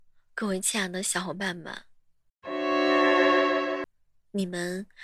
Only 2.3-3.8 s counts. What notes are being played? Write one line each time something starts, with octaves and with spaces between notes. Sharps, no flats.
D4 F#4 C5 C#5 E5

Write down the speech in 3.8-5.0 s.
你们